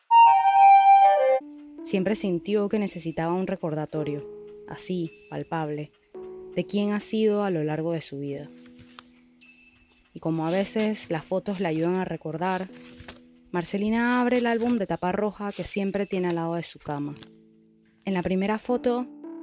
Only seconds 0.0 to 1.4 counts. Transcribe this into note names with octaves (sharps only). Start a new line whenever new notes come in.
A#5
G5
G5
D5
C5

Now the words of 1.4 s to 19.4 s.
Siempre sintió que necesitaba un recordatorio, así, palpable, de quién ha sido a lo largo de su vida. Y como a veces las fotos le ayudan a recordar, Marcelina abre el álbum de tapa roja que siempre tiene al lado de su cama. En la primera foto,